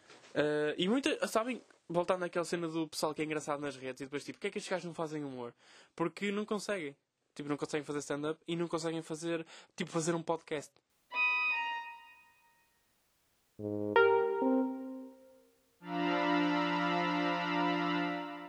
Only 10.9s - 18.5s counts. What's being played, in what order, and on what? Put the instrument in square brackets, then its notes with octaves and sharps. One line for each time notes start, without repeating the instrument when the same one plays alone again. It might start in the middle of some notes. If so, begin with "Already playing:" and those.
[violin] B5 D#6
A#5
[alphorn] G#2
[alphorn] G4 [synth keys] A#4
[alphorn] C4
[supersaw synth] F3 D4 F5 A#5 B5 E6